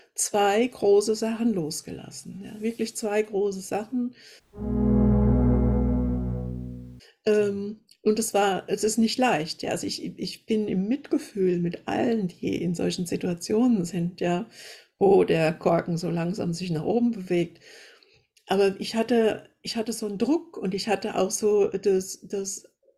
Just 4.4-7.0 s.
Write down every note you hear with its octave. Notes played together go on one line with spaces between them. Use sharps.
B1 B2 G#3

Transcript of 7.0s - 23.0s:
Ähm, und es war, es ist nicht leicht, ja. Also ich, ich bin im Mitgefühl mit allen, die in solchen Situationen sind, ja, wo der Korken so langsam sich nach oben bewegt. Aber ich hatte, ich hatte so einen Druck und ich hatte auch so das, das,